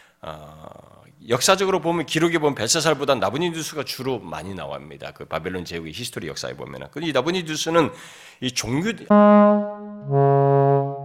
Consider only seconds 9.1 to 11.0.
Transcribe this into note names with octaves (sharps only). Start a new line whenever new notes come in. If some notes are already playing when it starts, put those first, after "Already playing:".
Already playing: G#3
C#3